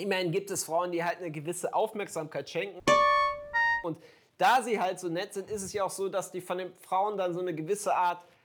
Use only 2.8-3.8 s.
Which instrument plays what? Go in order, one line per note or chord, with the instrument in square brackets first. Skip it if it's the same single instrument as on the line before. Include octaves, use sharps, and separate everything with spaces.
[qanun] D5 [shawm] C#6
[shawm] A#5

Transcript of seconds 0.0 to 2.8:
Immerhin gibt es Frauen, die halt eine gewisse Aufmerksamkeit schenken.